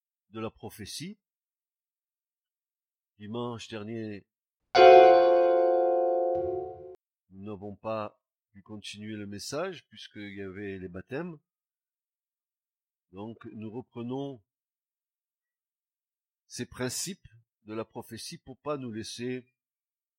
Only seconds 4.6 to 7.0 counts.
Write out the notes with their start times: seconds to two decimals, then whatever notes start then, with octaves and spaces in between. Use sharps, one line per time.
4.75 F4 F#4 A4 C5 F5 F#5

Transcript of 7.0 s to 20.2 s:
nous n'avons pas pu continuer le message puisqu'il y avait les baptêmes. Donc nous reprenons ces principes de la prophétie pour pas nous laisser